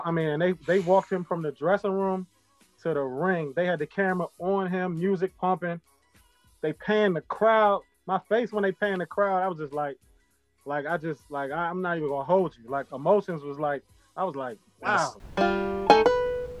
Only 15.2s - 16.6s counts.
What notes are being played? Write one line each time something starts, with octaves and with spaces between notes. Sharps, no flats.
G3 F4
A3 D#4 A4 G#5
B4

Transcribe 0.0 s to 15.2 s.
I mean, they they walked him from the dressing room to the ring. They had the camera on him, music pumping. They panned the crowd. My face when they panned the crowd, I was just like, like I just like I, I'm not even gonna hold you. Like emotions was like I was like, That's wow.